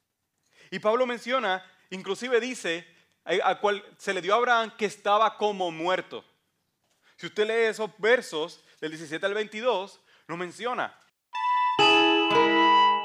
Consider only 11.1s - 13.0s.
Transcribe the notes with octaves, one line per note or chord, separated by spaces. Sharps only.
A5 B5
E4 G#4 G#5 A5 E7 F#7
G#3 A#4 B5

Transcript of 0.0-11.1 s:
Y Pablo menciona, inclusive dice, a cual se le dio a Abraham que estaba como muerto. Si usted lee esos versos del 17 al 22, lo menciona.